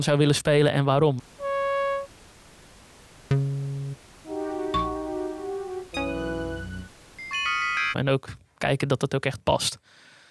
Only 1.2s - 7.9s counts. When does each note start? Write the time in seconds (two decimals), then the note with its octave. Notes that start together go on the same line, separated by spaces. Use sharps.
1.41 C#5
3.31 C#3
4.27 D#4 F#4 G4
4.74 A#1 C#6
5.94 B1 F#2 E3 C#4 D#6 F#6
7.19 C7
7.31 C#6 A6 D#7 F#7
7.45 D#6 F6 B6 C#7
7.62 B6
7.77 E6 G6 G#6 C7 D7 D#7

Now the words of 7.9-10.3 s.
En ook kijken dat dat ook echt past.